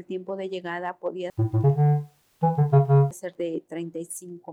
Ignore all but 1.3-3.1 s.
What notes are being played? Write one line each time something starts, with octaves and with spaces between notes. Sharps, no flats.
A2
A2
C#3
D3
E3
D3
C#3
C#3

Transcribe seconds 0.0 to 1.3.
tiempo de llegada podía